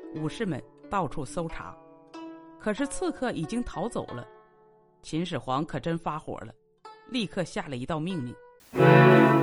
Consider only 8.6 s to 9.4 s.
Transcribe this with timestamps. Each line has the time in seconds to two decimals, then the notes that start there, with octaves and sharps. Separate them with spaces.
8.76 C#3 E3 A3 F#4
9.10 F4
9.15 E4